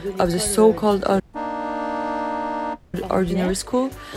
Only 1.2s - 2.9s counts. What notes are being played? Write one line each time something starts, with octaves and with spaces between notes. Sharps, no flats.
A#3 D4 D#4